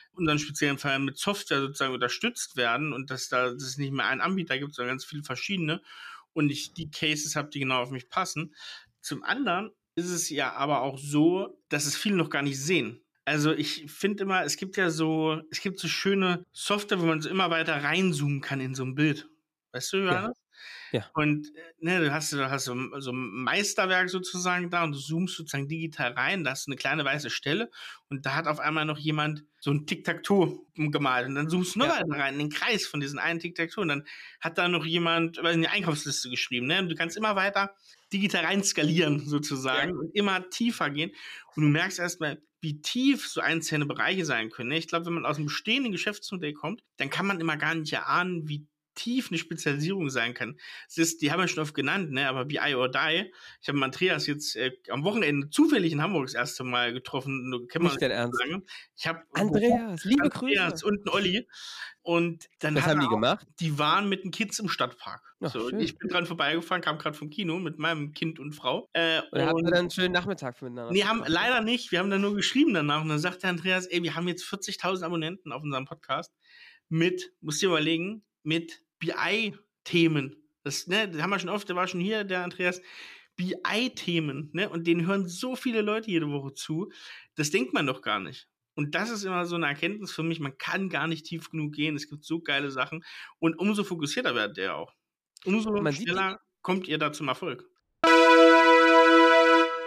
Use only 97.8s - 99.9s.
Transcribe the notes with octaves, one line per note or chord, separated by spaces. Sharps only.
E4 B4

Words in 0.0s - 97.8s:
und dann speziellen Fall mit Software sozusagen unterstützt werden und dass da dass es nicht mehr einen Anbieter gibt, sondern ganz viele verschiedene und ich die Cases habe, die genau auf mich passen. Zum anderen ist es ja aber auch so, dass es viele noch gar nicht sehen. Also ich finde immer, es gibt ja so, es gibt so schöne Software, wo man so immer weiter reinzoomen kann in so ein Bild. Weißt du, Johannes? Ja. Und ne, du hast, du hast so, so ein Meisterwerk sozusagen da und du zoomst sozusagen digital rein, da hast du eine kleine weiße Stelle und da hat auf einmal noch jemand so ein Tic-Tac-Toe gemalt und dann zoomst du noch ja. weiter rein in den Kreis von diesen einen Tic-Tac-Toe und dann hat da noch jemand weiß nicht, eine Einkaufsliste geschrieben. Ne? Und du kannst immer weiter digital rein skalieren sozusagen ja. und immer tiefer gehen und du merkst erstmal, wie tief so einzelne Bereiche sein können. Ne? Ich glaube, wenn man aus einem bestehenden Geschäftsmodell kommt, dann kann man immer gar nicht erahnen, wie tief eine Spezialisierung sein kann. Es ist, die haben wir schon oft genannt, ne, aber BI or Die. Ich habe Andreas jetzt äh, am Wochenende zufällig in Hamburg das erste Mal getroffen. Du kennst Nicht Ernst. Lange. Ich habe Andreas, liebe Andreas Grüße. und Olli. Und dann Was haben die auch, gemacht? Die waren mit den Kids im Stadtpark. Ach, so, ich bin dran vorbeigefahren, kam gerade vom Kino mit meinem Kind und Frau. Äh, und, und haben wir dann einen schönen Nachmittag miteinander. Nee, haben leider nicht. Wir haben dann nur geschrieben danach. Und dann sagte Andreas, ey, wir haben jetzt 40.000 Abonnenten auf unserem Podcast mit, musst dir überlegen, mit BI-Themen. Das, ne, das haben wir schon oft, da war schon hier der Andreas. BI-Themen, ne? Und denen hören so viele Leute jede Woche zu. Das denkt man doch gar nicht. Und das ist immer so eine Erkenntnis für mich, man kann gar nicht tief genug gehen. Es gibt so geile Sachen. Und umso fokussierter wird der auch. Umso man schneller kommt ihr da zum Erfolg.